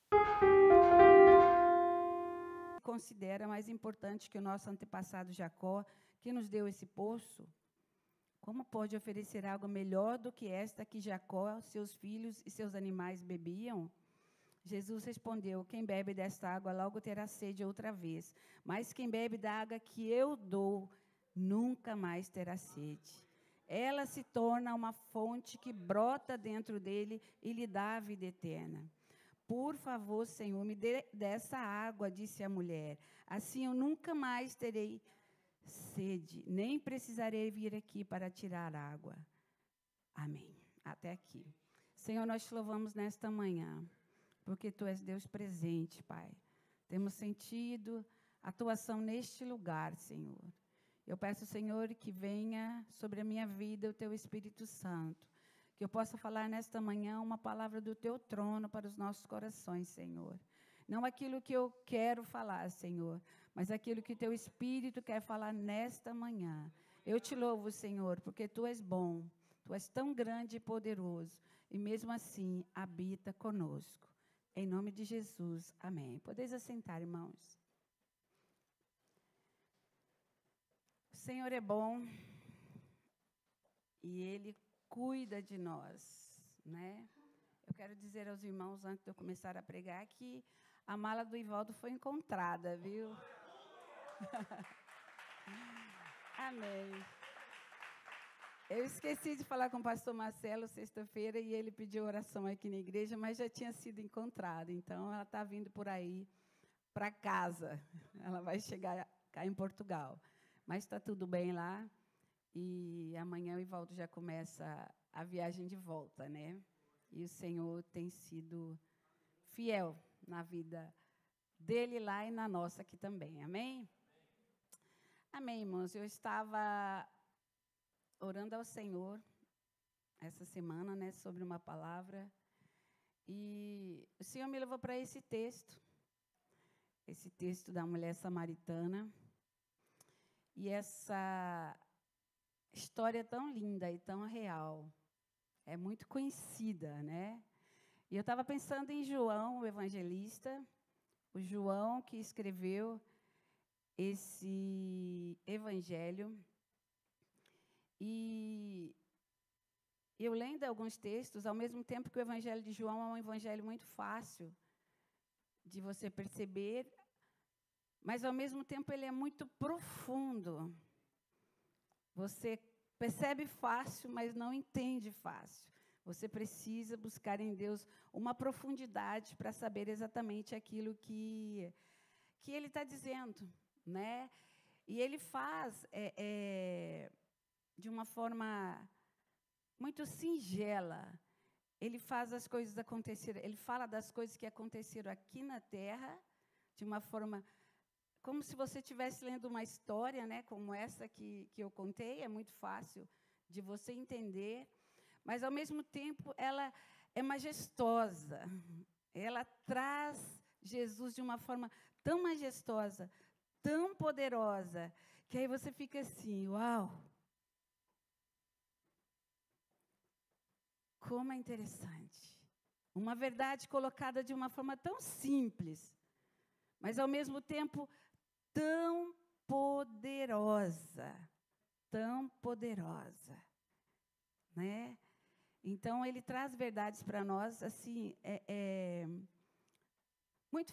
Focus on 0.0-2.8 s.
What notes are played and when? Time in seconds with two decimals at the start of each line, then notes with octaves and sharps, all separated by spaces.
0.12 G#4
0.42 G4
0.70 F4
0.91 F4
0.99 G4
1.27 F4